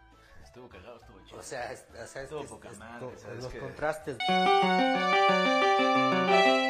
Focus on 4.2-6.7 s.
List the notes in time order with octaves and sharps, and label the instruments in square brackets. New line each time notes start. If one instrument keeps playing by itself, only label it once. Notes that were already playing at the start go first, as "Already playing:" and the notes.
Already playing: [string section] F#5
[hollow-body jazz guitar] F#3
G4
F#3
C4
[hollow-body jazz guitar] F#3 [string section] D5
[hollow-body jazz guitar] G4
F#3
C4
G4
C4
C3
F#3
[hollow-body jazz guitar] G4 [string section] E5
[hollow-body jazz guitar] C4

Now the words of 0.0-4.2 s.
Estuvo cagado, estuvo chido. O sea, es- o sea, es Estuvo es- poca es- madre, to- ¿sabes los contrastes